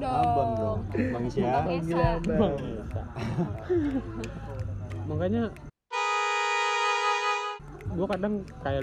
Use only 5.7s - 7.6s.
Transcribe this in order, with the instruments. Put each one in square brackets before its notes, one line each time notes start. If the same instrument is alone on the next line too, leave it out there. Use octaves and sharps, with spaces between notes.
[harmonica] G#4 A#4 B4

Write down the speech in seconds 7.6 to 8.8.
gue kadang kayak